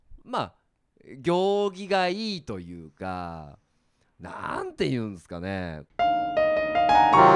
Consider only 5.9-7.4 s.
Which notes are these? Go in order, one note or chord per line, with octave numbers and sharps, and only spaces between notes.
F5
D#5
D#5
F5
G#5
F#5 A#5
C3 D#3 F#3 C4 F4 A#5 C#6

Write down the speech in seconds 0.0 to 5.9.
まあ行儀がいいというかなんて言うんですかね。